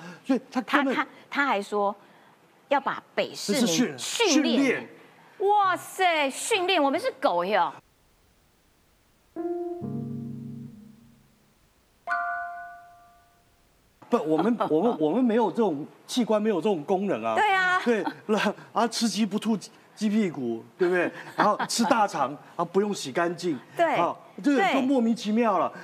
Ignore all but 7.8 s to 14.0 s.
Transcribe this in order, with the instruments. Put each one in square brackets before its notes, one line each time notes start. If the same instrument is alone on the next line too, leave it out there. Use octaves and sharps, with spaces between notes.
[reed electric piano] E4 F4
G#2 C#3 G#3 A#3
[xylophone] F5 C6 D6 F6 F#6